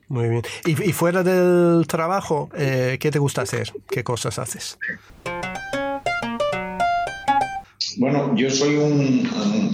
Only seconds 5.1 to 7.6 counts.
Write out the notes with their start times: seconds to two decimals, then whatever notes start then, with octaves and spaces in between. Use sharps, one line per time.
5.26 F3
5.43 F#3
5.55 G5
5.73 C#4
6.06 F5
6.22 A#3
6.40 D5
6.52 F#3
6.80 F5
7.07 G5
7.28 C#4
7.41 G5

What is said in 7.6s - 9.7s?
Bueno, yo soy un,